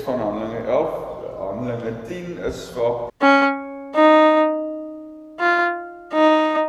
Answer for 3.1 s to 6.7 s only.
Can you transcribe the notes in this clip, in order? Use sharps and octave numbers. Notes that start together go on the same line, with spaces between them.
C#4
D#4
F4
D#4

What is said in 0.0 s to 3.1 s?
van Handelinge 11, Handelinge 10 is waar